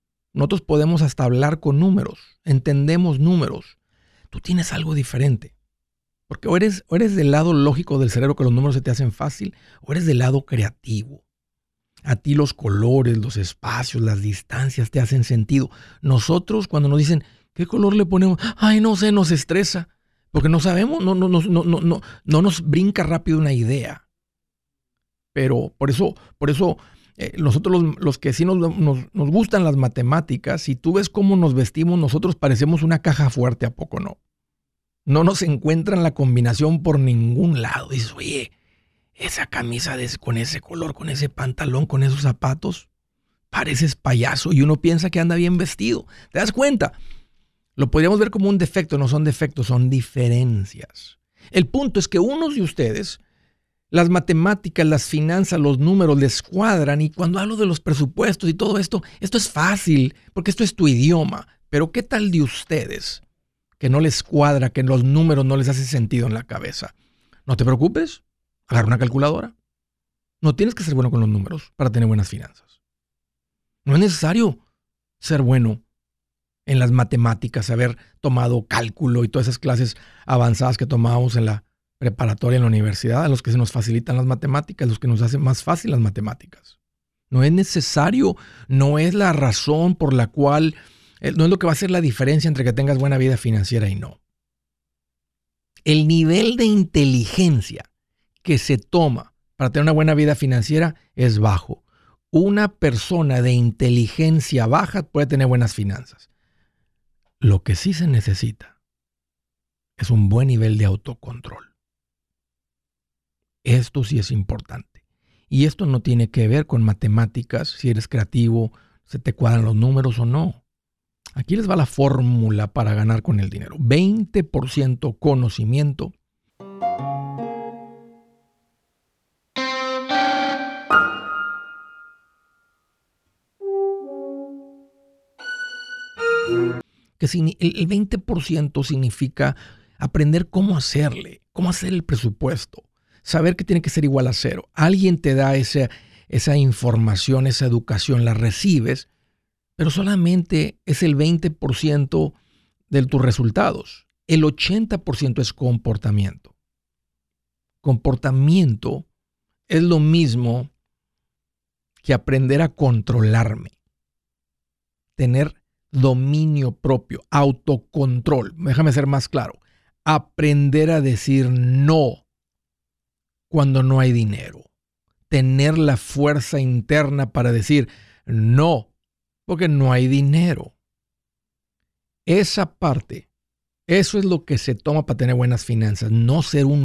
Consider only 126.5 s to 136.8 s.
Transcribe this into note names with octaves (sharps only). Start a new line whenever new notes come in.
G3
F#2 F5
C#3
A#3 G#4
C4
C#4 D4 G5
D#6 F6
G4
C#4
F#6
A#4 D#6 F6
F2 B2 F4